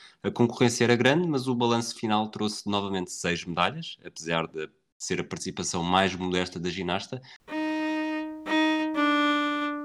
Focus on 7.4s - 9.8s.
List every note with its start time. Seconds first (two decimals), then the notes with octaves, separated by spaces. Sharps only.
7.50 D#4
8.47 D#4
8.96 D4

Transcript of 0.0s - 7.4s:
A concorrência era grande, mas o balanço final trouxe novamente seis medalhas, apesar de ser a participação mais modesta da ginasta,